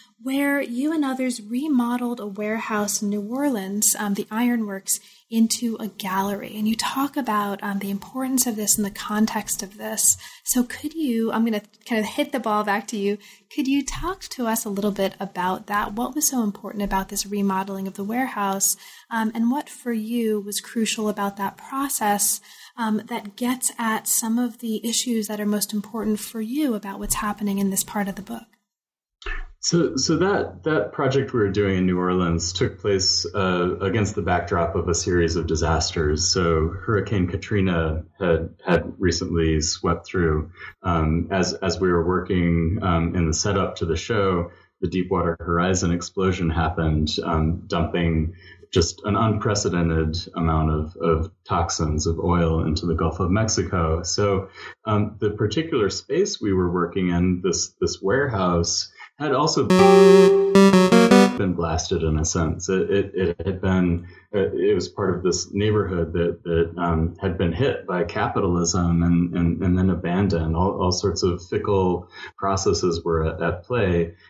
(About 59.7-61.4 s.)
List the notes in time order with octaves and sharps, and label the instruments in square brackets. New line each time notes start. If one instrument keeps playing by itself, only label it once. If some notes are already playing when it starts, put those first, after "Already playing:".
Already playing: [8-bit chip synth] F#3
[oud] G4
[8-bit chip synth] G3
F#3
F#3 A#3
G3 B3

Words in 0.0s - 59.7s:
where you and others remodeled a warehouse in New Orleans, um, the Ironworks, into a gallery. And you talk about um, the importance of this in the context of this. So, could you, I'm going to kind of hit the ball back to you. Could you talk to us a little bit about that? What was so important about this remodeling of the warehouse? Um, and what for you was crucial about that process? Um, that gets at some of the issues that are most important for you about what's happening in this part of the book. So, so that that project we were doing in New Orleans took place uh, against the backdrop of a series of disasters. So, Hurricane Katrina had had recently swept through. Um, as as we were working um, in the setup to the show, the Deepwater Horizon explosion happened, um, dumping just an unprecedented amount of, of toxins of oil into the Gulf of Mexico. So um, the particular space we were working in, this this warehouse, had also